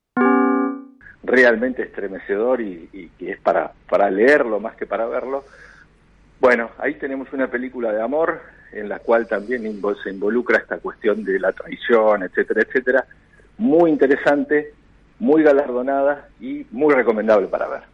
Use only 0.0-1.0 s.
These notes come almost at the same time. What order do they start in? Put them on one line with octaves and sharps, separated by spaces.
B3 G4 C#4